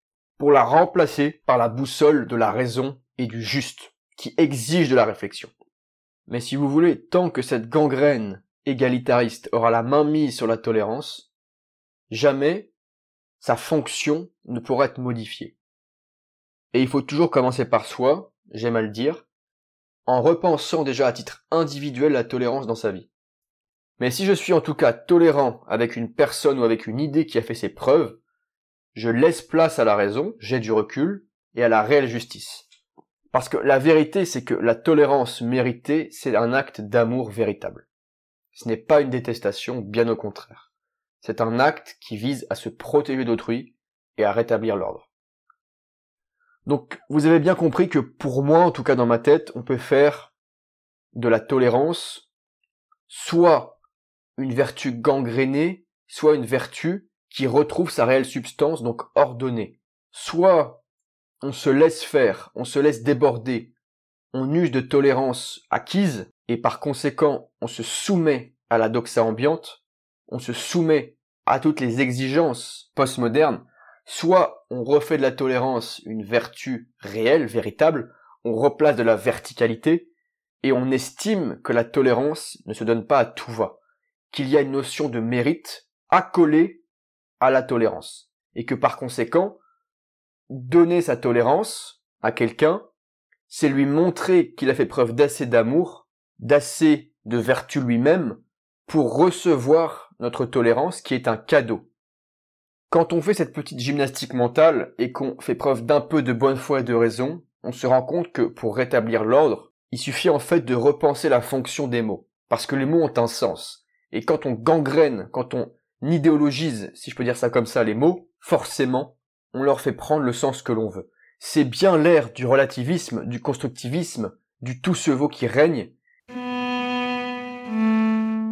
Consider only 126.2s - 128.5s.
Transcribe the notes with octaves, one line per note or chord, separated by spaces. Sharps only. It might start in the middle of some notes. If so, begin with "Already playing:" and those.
B3
A3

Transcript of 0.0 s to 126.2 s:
pour la remplacer par la boussole de la raison et du juste, qui exige de la réflexion. Mais si vous voulez, tant que cette gangrène égalitariste aura la main mise sur la tolérance, jamais sa fonction ne pourra être modifiée. Et il faut toujours commencer par soi, j'aime à le dire, en repensant déjà à titre individuel la tolérance dans sa vie. Mais si je suis en tout cas tolérant avec une personne ou avec une idée qui a fait ses preuves, je laisse place à la raison, j'ai du recul, et à la réelle justice. Parce que la vérité, c'est que la tolérance méritée, c'est un acte d'amour véritable. Ce n'est pas une détestation, bien au contraire. C'est un acte qui vise à se protéger d'autrui et à rétablir l'ordre. Donc, vous avez bien compris que pour moi, en tout cas dans ma tête, on peut faire de la tolérance soit une vertu gangrénée, soit une vertu qui retrouve sa réelle substance, donc ordonnée. Soit on se laisse faire, on se laisse déborder, on use de tolérance acquise, et par conséquent on se soumet à la doxa ambiante, on se soumet à toutes les exigences postmodernes, soit on refait de la tolérance une vertu réelle, véritable, on replace de la verticalité, et on estime que la tolérance ne se donne pas à tout va, qu'il y a une notion de mérite accolée à la tolérance, et que par conséquent, donner sa tolérance à quelqu'un, c'est lui montrer qu'il a fait preuve d'assez d'amour, d'assez de vertu lui-même, pour recevoir notre tolérance qui est un cadeau. Quand on fait cette petite gymnastique mentale et qu'on fait preuve d'un peu de bonne foi et de raison, on se rend compte que pour rétablir l'ordre, il suffit en fait de repenser la fonction des mots. Parce que les mots ont un sens. Et quand on gangrène, quand on idéologise, si je peux dire ça comme ça, les mots, forcément, on leur fait prendre le sens que l'on veut. C'est bien l'ère du relativisme, du constructivisme, du tout ce vaut qui règne,